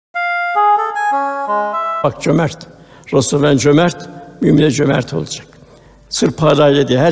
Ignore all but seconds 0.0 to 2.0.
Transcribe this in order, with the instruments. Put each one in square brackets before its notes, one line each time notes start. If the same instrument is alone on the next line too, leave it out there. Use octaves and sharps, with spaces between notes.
[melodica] F5
G#4
A4
G#5
C#4
G#3
E5